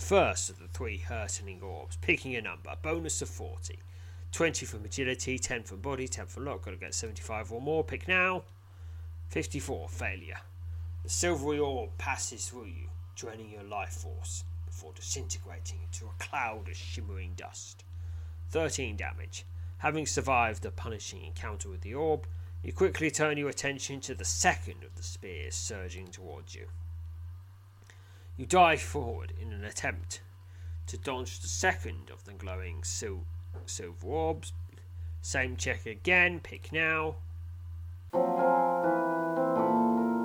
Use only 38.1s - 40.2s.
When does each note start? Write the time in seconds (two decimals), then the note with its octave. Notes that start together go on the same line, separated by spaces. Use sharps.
38.13 F3 F#3 C4
38.36 C4 A#4 G#5 C6
38.83 E3 B4
39.36 C4
39.55 A#2 A4 B5 D6
39.97 A#4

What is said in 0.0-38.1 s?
first of the three hurtling orbs, picking a number, bonus of 40. 20 from agility, 10 from body, 10 for luck, gotta get 75 or more, pick now. 54, failure. The silvery orb passes through you, draining your life force before disintegrating into a cloud of shimmering dust. 13 damage. Having survived the punishing encounter with the orb, you quickly turn your attention to the second of the spears surging towards you. You dive forward in an attempt to dodge the second of the glowing sil- silver orbs. Same check again, pick now.